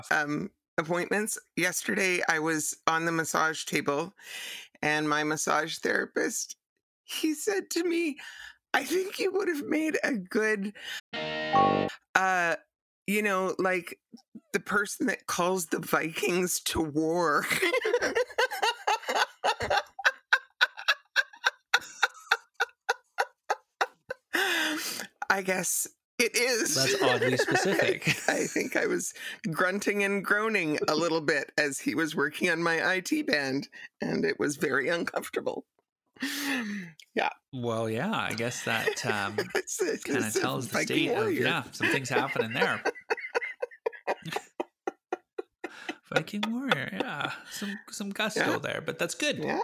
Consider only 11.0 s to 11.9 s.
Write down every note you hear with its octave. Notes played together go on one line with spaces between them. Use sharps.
A#3 D#4
G1 G5 C#6